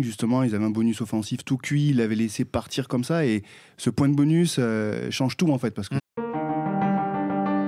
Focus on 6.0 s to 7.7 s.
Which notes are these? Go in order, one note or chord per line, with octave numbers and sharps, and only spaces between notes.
A#3
D#3
D#3
G3
G3
G3
D4
G3
D4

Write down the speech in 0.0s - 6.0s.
Justement, ils avaient un bonus offensif tout cuit, ils l'avaient laissé partir comme ça. Et ce point de bonus euh, change tout en fait, parce que mm.